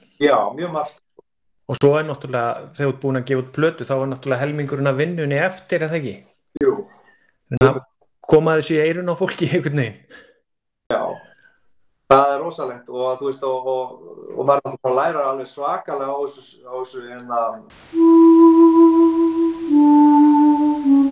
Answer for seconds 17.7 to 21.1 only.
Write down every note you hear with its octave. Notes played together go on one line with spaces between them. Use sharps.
E4
D4
C#4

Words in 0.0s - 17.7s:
já, mjög margt Og svo er náttúrulega, þegar þú ert búin að gefa út plötu, þá er náttúrulega helmingurinn að vinnunni eftir, eða ekki? Jú, að koma þessu í eirun á fólki einhvern veginn. það er rosalegt og þú veist og, og, og maður að læra alveg svakalega á þessu, á þessu, hérna,